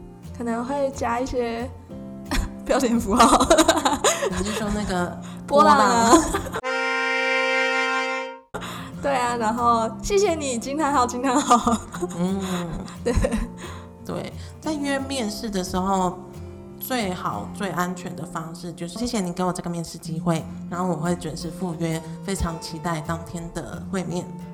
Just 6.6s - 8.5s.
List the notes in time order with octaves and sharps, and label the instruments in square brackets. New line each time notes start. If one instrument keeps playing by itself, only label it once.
[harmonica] C4 A#4 C5